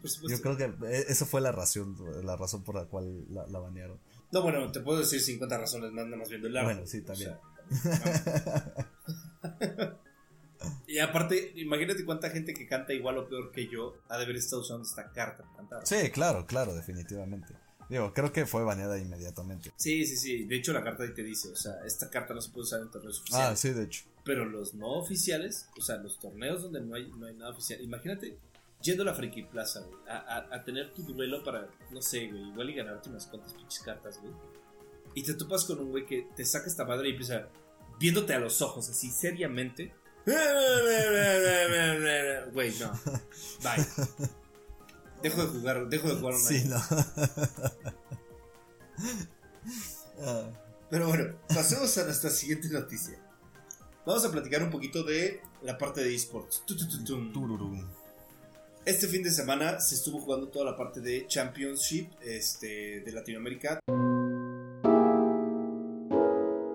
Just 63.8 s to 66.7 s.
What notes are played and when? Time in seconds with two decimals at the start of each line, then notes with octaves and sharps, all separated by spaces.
63.88 B2 C5
64.84 A#3 D#4 E4 G4 G#4 E5
66.11 C#4 E4 G#4 A#4 B4